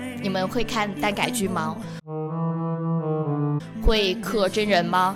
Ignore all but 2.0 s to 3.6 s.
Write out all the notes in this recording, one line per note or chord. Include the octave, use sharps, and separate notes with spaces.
D#3
E3
E3
E3
D#3
D3